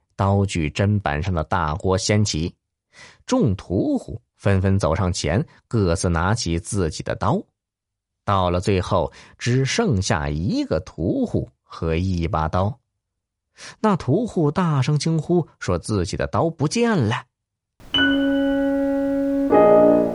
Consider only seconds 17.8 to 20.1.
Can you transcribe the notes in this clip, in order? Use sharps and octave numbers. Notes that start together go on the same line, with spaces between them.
C#4 F#6 F#7
A#1 D4 G#4 D#5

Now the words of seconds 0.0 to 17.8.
刀具砧板上的大锅掀起，众屠户纷纷走上前，各自拿起自己的刀。到了最后，只剩下一个屠户和一把刀。那屠户大声惊呼，说自己的刀不见了。